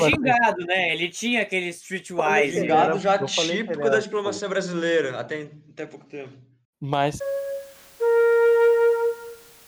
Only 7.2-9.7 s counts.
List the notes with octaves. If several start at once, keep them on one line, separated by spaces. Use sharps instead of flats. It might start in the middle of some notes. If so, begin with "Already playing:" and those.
Already playing: C#5
A#4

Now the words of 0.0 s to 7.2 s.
tipo gingado, né? Ele tinha aquele streetwise. Ele Ligado era- já típico da diplomacia brasileira, até, até pouco tempo. Mas